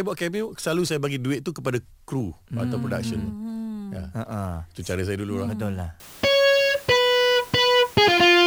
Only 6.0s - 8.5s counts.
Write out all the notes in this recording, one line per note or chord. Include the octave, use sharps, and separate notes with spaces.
C#5
B4
B4
G#4
F4
F4